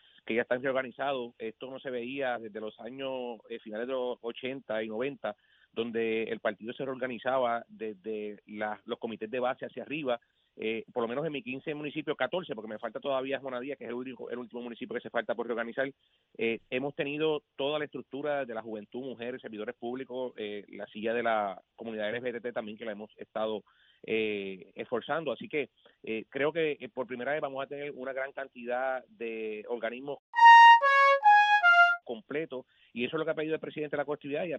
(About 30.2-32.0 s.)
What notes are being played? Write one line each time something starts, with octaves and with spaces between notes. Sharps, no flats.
A#5
C#5
G#5
F5